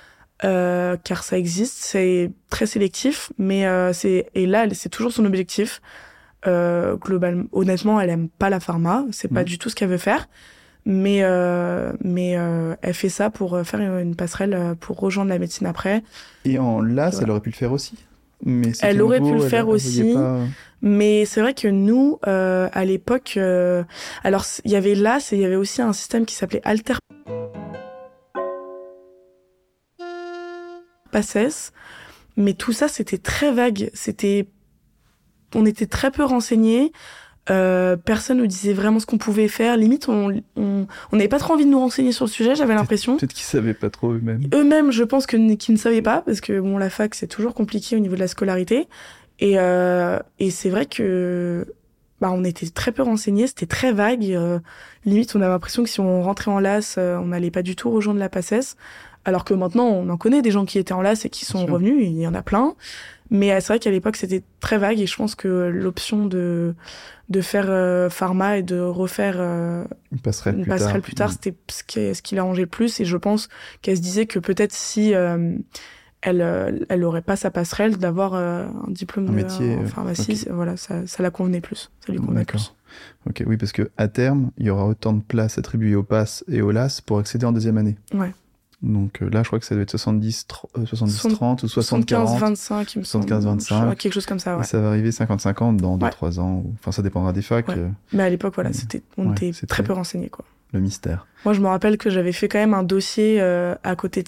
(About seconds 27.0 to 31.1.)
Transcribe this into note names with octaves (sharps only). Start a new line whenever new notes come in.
D4
D2 A2 A3 B4
F#2 E3 G#3
C5 F#5
C#4 F#4 C#5 E5
F4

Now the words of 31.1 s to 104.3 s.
Passes, mais tout ça c'était très vague, c'était, on était très peu renseignés. Euh, personne nous disait vraiment ce qu'on pouvait faire. Limite, on on n'avait pas trop envie de nous renseigner sur le sujet. J'avais l'impression. Peut-être qu'ils savaient pas trop eux-mêmes. Eux-mêmes, je pense que qu'ils ne savaient pas parce que bon, la fac c'est toujours compliqué au niveau de la scolarité. Et euh, et c'est vrai que bah on était très peu renseignés. C'était très vague. Euh, limite, on avait l'impression que si on rentrait en LAS, euh, on n'allait pas du tout rejoindre la PACES. Alors que maintenant, on en connaît des gens qui étaient en LAS et qui sont revenus. Il y en a plein. Mais euh, c'est vrai qu'à l'époque, c'était très vague et je pense que l'option de de faire euh, pharma et de refaire euh, une passerelle une plus passerelle tard. plus tard, c'était ce qui ce qui l'arrangeait le plus. Et je pense qu'elle se disait que peut-être si elle elle aurait pas sa passerelle d'avoir un diplôme un métier, en pharmacie, okay. voilà, ça ça la convenait plus, ça lui convenait plus. Ok, oui, parce que à terme, il y aura autant de places attribuées au PASS et au LAS pour accéder en deuxième année. Ouais. Donc euh, là, je crois que ça doit être 70, 70 30 ou 60 40. 25, il me 75 25. quelque chose comme ça, ouais. Et ça va arriver 50 50 dans 2 ouais. 3 ans. Ou... Enfin, ça dépendra des facs. Ouais. Euh... Mais à l'époque, voilà, c'était on était très, très peu renseignés, quoi. Le mystère. Moi, je me rappelle que j'avais fait quand même un dossier euh, à côté de